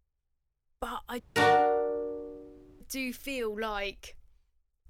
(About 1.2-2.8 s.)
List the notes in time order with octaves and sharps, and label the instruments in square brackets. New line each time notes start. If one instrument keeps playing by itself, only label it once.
[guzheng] D4 F#4 A#4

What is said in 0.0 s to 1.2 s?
But I